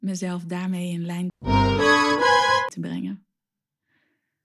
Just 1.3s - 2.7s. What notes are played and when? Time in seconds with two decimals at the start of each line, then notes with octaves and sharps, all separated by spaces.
1.45 G1 C3 A#4
1.80 D4 A4 B5 C#6 D#6 G#6
2.20 B4 C5 G#5 B5 C6 G#6